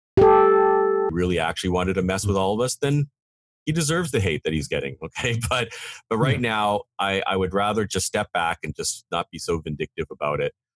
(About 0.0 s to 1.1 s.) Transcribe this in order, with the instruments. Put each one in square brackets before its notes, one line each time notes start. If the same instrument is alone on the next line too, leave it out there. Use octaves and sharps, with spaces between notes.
[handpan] G4 A4